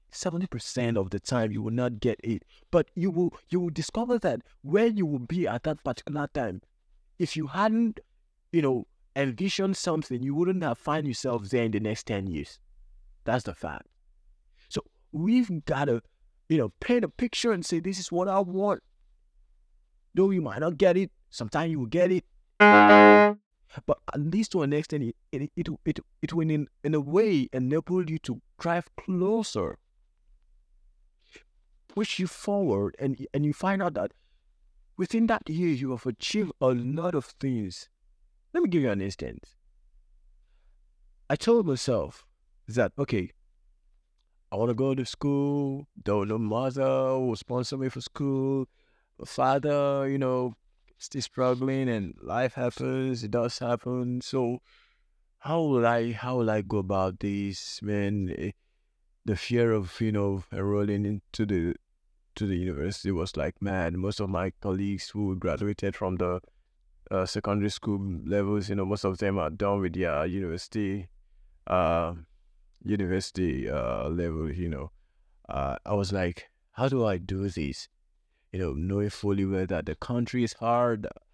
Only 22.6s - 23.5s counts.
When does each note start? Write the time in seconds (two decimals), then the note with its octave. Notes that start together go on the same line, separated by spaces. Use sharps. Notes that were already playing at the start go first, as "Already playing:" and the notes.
Already playing: G#3
22.71 G#2
22.89 G#3